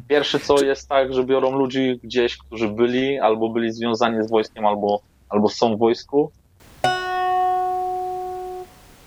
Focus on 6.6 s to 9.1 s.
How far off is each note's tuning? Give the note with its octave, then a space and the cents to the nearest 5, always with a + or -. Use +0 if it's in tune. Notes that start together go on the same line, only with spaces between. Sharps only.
F#4 -15